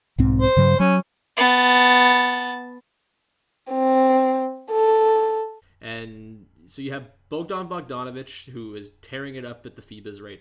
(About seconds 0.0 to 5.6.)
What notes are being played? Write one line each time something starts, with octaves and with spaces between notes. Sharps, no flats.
B1 G#2 C4
C5
G2 C#3 F#3
F#3 C#4
B3 A5
C4
A4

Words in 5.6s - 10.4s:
And so you have Bogdan Bogdanovich, who is tearing it up at the FIBAs right